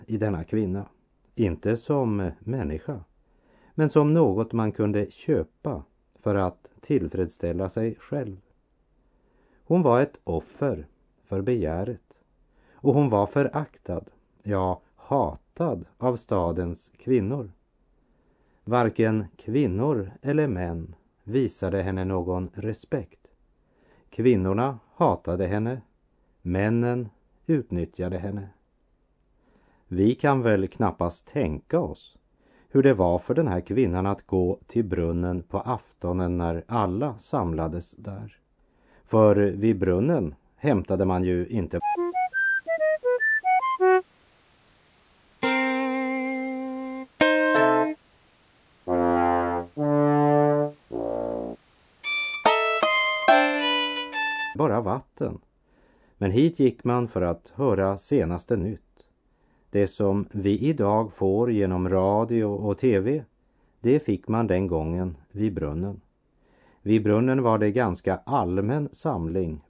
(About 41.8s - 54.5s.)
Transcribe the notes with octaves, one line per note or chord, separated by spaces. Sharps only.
G#5
F4
F#5
G6
E5
D#5
B4
A6
F#5
C6
F#4
C4 A#4
D#4 C5
C3 A4 E5
F2
D3
A#1
D6
A4 D#5 E5 A#5
D#5 C6
D4 C5 E5 G5
B4
A5